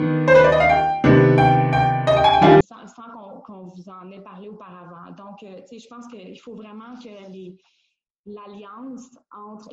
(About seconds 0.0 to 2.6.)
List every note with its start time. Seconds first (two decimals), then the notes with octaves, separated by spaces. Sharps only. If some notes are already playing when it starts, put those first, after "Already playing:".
Already playing: D#3 B3 D4
0.28 C5
0.35 B4
0.44 D5
0.52 D#5
0.60 F5
0.69 G5
1.04 C3 D#3 B3 D4
1.38 G5
1.73 G5
2.07 D#5
2.17 G5
2.24 G#5
2.33 G5
2.41 D#3 G3 D4 F4 G#5